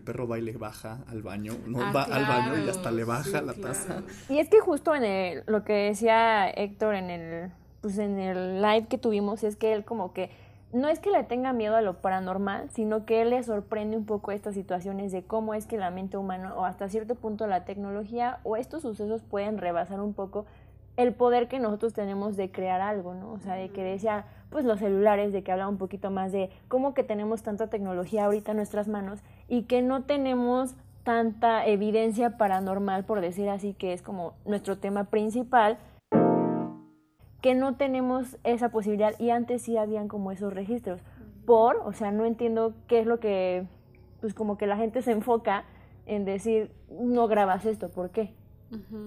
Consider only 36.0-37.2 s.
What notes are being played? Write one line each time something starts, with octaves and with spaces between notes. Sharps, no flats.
C3 F3 A#3 D#4 A4